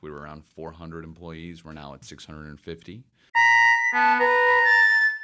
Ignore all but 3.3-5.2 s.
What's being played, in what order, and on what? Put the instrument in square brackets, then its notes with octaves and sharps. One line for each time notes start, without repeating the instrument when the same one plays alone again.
[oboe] A#5 [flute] B6
[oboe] B3 [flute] A5
[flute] B4 [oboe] A#5
[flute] A6